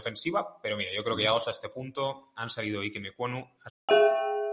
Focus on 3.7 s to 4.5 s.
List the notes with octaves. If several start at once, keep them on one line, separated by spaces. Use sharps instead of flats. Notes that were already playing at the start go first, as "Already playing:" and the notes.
G#4 E5 G5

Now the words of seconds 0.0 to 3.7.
ofensiva, pero mira, yo creo que llegados a este punto han salido Ike Mekwonu, ha